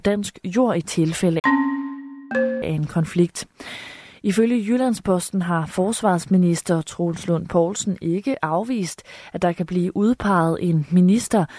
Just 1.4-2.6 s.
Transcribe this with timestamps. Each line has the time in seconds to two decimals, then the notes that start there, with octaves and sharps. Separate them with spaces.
1.44 C4 C#4 C6
2.31 A#3 C5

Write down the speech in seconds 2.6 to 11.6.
af en konflikt. Ifølge Jyllandsposten har forsvarsminister Troels Lund Poulsen ikke afvist, at der kan blive udpeget en minister,